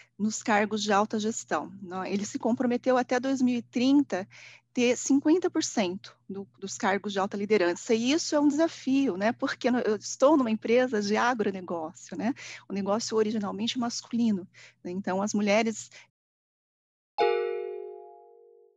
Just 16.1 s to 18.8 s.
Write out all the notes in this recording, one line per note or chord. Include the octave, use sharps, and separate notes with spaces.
F#4 G#4 A#4 F5 G#5